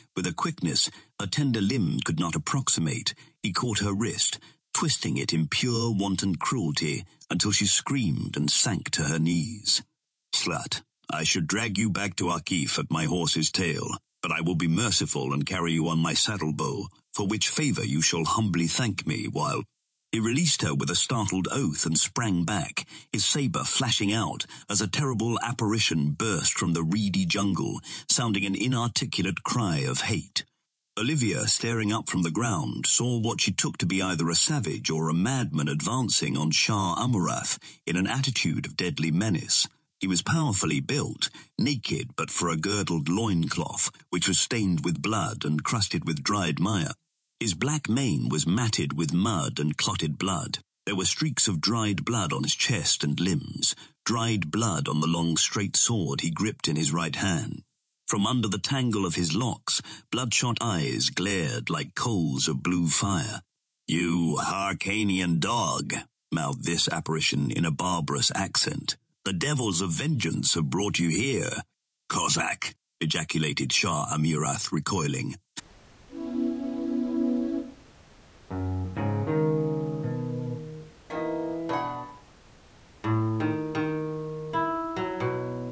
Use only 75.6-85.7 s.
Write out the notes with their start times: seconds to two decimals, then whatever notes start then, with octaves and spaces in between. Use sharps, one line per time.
76.07 B3 C#4 E4
78.51 F#2
78.97 G#2 C#3 F#3 G#3
79.27 D#3 A#5
80.04 B2
81.10 B2 D#3 E3 A#3 D#5 B6
81.69 B2 D4 C5 F#5 G#5 B5
83.04 A2
83.40 D#3
83.75 D#3
84.53 E4
84.96 F#3
85.20 B2